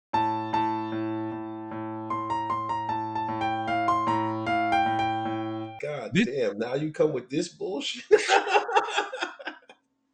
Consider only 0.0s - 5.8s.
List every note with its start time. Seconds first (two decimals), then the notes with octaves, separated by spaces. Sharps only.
0.13 A2 A5
0.53 A2 A5
0.92 A2
1.32 A2
1.71 A2
2.10 A2 C6
2.30 A#5
2.50 A2 C6
2.69 A#5
2.89 A2 A5
3.15 A5
3.28 A2
3.41 G5
3.68 A2 F5
3.88 C6
4.07 A2 A#5
4.46 A2 F5
4.72 G5
4.86 A2
4.99 G5
5.25 A2